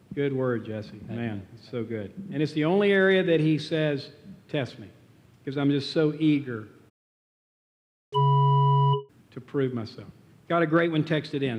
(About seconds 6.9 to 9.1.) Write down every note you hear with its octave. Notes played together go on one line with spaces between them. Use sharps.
C#3 B5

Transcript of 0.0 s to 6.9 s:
Good word, Jesse. Man, it's so good. And it's the only area that he says, test me, because I'm just so eager